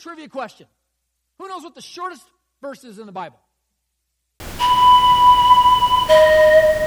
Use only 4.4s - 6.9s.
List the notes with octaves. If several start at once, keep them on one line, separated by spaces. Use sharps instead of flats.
B5
D#5